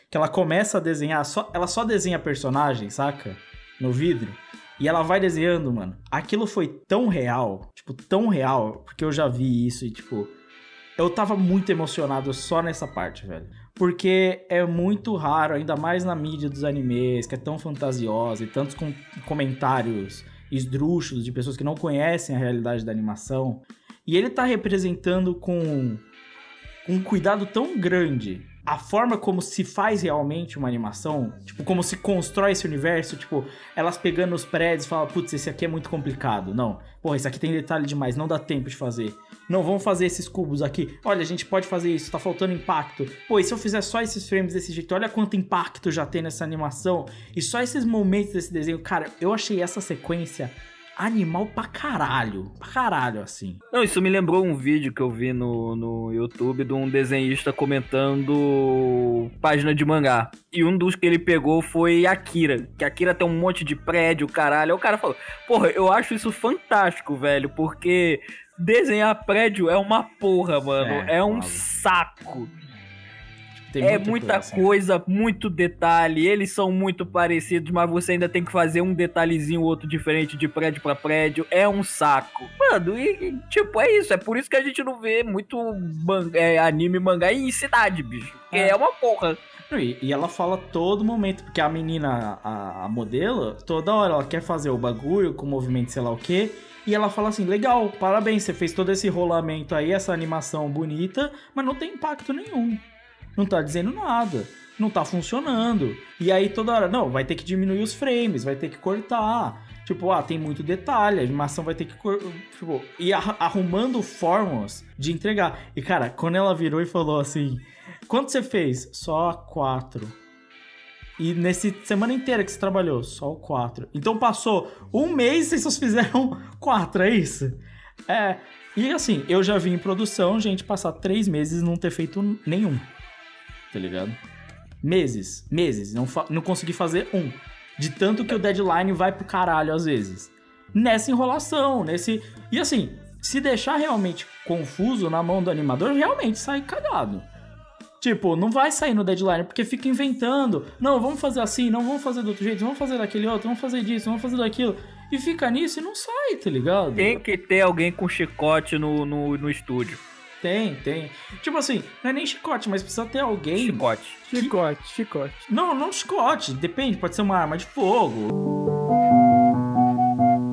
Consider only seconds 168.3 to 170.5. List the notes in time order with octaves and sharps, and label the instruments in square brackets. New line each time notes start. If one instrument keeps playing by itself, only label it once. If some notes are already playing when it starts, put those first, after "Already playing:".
Already playing: [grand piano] D3 G3 D4
D4
D3
[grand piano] B3 [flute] F5
[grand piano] B2
B2
B2
[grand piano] B2 [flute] F#5
[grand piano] B2 [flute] F#5
[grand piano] B2 [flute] F5